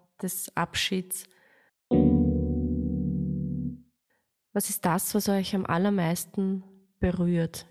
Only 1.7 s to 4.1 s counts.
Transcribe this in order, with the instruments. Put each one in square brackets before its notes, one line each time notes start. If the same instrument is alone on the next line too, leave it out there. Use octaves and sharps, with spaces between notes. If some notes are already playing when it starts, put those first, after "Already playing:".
[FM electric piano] D#2 D3 F#3 A#3 B3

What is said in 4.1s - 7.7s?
was ist das, was euch am allermeisten berührt?